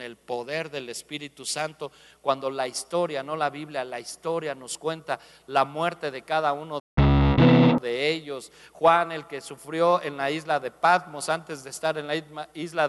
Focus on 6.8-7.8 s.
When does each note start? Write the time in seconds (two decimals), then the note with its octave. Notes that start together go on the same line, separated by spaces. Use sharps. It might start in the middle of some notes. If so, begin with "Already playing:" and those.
6.98 C#2
7.38 C3 E3 B3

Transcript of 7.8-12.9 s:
de ellos. Juan, el que sufrió en la isla de Patmos, antes de estar en la isla